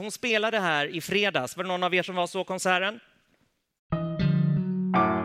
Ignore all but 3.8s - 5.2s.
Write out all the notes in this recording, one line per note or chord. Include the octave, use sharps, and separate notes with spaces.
E3 D#5
D3 F3 G3
F#3
F#2 A2 D6